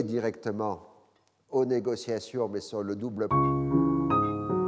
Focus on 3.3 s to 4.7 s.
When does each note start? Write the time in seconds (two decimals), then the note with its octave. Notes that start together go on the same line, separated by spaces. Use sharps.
3.31 C#2 C#6
3.71 C#3 E3
4.10 G#2 D#6
4.49 F#3